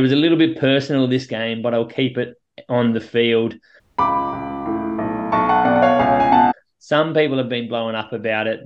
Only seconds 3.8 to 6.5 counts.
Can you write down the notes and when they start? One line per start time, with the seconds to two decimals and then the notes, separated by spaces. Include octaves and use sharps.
3.98 C#2 B5 D6
4.33 C#2
4.66 A2
4.98 B1
5.32 B1 A5 C#6
5.49 F#5 A5
5.65 B2 D5 F#5
5.76 F#5
5.82 C#5 F5
5.99 C#2 F5 G#5
6.20 G#5
6.32 B2 F#5 A5